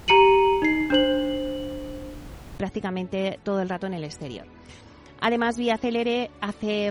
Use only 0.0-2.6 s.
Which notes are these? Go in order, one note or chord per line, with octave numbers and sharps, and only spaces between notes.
G4 A#5 C#7 D#7 F#7
D#4 C7
D4 C5 F#7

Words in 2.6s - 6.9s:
prácticamente todo el rato en el exterior. Además, Vía Celere hace